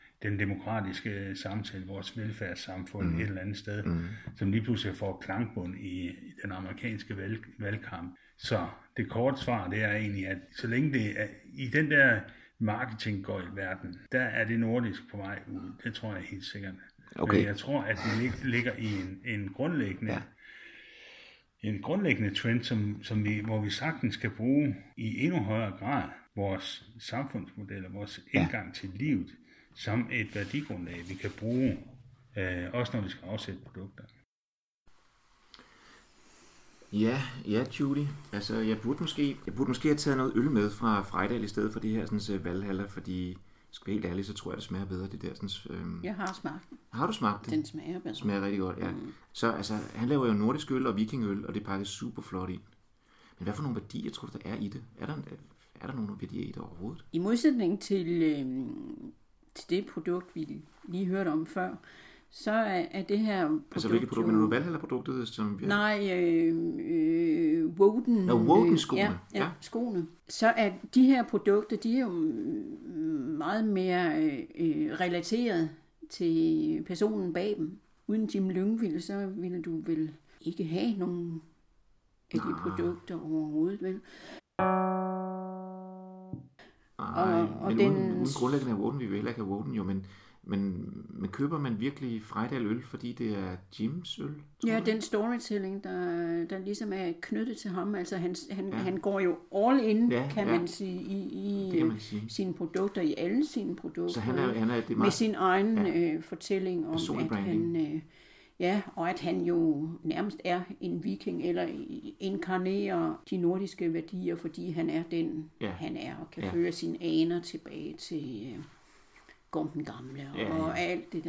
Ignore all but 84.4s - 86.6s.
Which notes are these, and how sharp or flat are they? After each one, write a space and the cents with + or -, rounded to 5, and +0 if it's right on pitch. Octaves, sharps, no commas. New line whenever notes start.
F#3 +15 D5 +0 G#5 +5